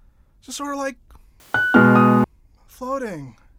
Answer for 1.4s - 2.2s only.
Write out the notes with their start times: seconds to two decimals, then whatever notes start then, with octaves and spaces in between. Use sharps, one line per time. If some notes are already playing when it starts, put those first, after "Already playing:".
1.54 F#6
1.74 B2 G#3 F6
1.95 D#6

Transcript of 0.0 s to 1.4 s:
Just sort of like